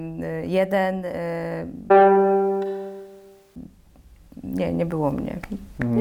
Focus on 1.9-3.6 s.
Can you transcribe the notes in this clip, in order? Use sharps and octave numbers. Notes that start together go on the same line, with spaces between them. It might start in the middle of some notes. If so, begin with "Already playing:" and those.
Already playing: G3